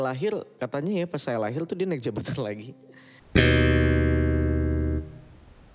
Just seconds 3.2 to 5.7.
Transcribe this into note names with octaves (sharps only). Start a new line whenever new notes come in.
D#2 B2